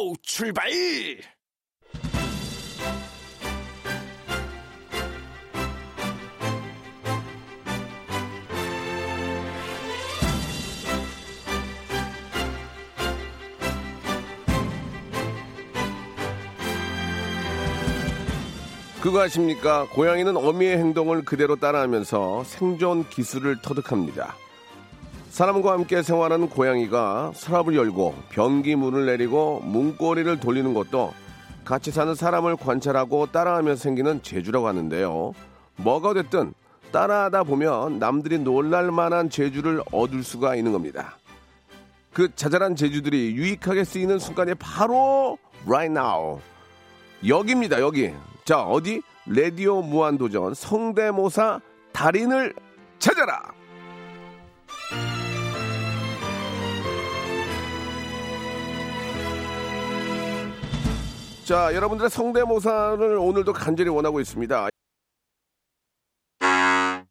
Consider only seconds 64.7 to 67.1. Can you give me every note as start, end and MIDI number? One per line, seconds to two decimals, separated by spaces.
66.41 66.93 42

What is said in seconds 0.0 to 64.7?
출발! 그거 아십니까? 고양이는 어미의 행동을 그대로 따라하면서 생존 기술을 터득합니다. 사람과 함께 생활하는 고양이가 서랍을 열고 변기 문을 내리고 문고리를 돌리는 것도 같이 사는 사람을 관찰하고 따라하면서 생기는 재주라고 하는데요. 뭐가 됐든 따라하다 보면 남들이 놀랄 만한 재주를 얻을 수가 있는 겁니다. 그 자잘한 재주들이 유익하게 쓰이는 순간이 바로 right now. 여기입니다, 여기. 자, 어디? 라디오 무한도전 성대모사 달인을 찾아라! 자, 여러분들의 성대모사를 오늘도 간절히 원하고 있습니다.